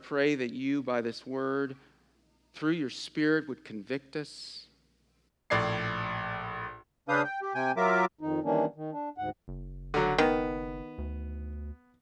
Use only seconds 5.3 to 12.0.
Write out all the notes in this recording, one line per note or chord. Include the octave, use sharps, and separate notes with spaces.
A#1 A2 D5 G#6 C7
C#3 D4 B4 F5 D#6 G6
G5
G4
C3 G5 G#5
F#3 F4 A#4 E5 D6
F2 D#3 D#4
D#3 E3 G3 A#3 C#4 D4
D#3
D4
D2 G#2 F#5
F#1
D3 F#3
D#3 B3
D2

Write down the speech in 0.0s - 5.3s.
pray that you, by this word, through your Spirit, would convict us,